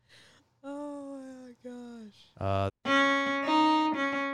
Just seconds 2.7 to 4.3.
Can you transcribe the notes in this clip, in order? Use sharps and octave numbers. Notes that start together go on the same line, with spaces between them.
C#4
D#4
C#4